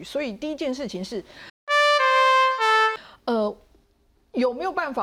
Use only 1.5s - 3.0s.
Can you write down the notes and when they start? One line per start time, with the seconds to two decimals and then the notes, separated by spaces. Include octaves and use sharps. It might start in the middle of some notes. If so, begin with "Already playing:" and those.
1.70 D5
1.99 C5
2.60 A4